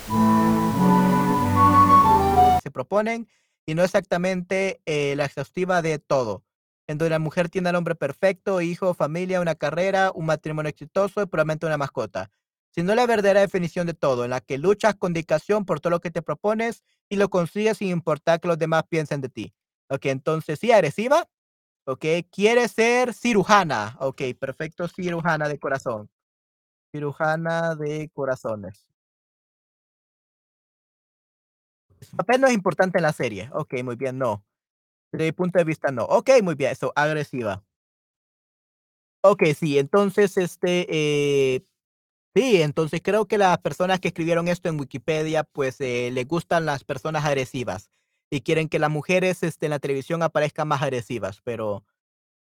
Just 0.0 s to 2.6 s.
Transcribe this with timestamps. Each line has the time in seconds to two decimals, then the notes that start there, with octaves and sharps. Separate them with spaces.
0.09 A2 E3 A3 B5
0.74 C#3 F#3 B3 D4
1.38 G2 F#3 B3 D4
1.55 C#6
1.71 C#6
1.87 C#6
2.03 E2 C#3 G3 A5
2.19 G5
2.35 F#5